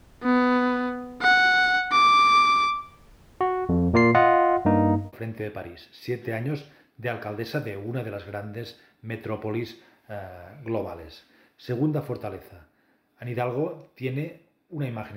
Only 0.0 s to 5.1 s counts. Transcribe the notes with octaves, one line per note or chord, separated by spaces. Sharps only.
B3
F#5
D6
F#4
F2
A#2 A#3 F4 C7
F4 D#5 F#5
G2 A#3 D#4